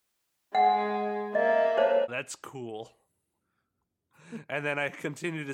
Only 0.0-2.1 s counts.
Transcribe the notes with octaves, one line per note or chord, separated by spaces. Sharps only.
G#3 F#5
A#3 D#5 E5
C5 C#5 A5